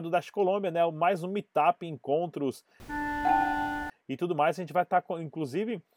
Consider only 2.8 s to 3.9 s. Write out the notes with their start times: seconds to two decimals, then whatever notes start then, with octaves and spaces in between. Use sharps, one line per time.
2.90 D4
3.25 F#5 G5 A5